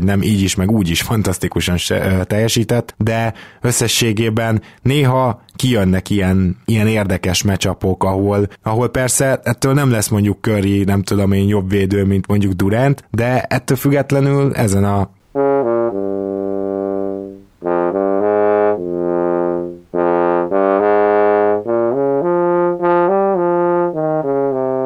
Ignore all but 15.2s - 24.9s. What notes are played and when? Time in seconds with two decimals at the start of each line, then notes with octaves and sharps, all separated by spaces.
15.35 C#3
15.63 A#2
15.92 G2
17.64 F2
17.92 G2
18.21 G#2
18.78 F2
19.94 F2
20.51 G2
20.80 G#2
21.66 A#2
21.94 C#3
22.22 F3
22.80 F3
23.09 G3
23.37 F3
23.94 D#3
24.24 C#3
24.52 C3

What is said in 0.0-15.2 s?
nem, így is, meg úgy is fantasztikusan teljesített, de összességében néha kijönnek ilyen, ilyen érdekes mecsapok, ahol, ahol persze ettől nem lesz mondjuk Curry, nem tudom én, jobb védő, mint mondjuk Durant, de ettől függetlenül ezen a,